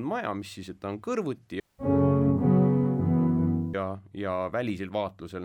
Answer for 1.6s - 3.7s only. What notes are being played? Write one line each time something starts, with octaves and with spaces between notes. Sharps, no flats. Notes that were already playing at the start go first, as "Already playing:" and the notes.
F#2 C#3 A3 C#4
C#3 F#3 B3
F#2 E3 B3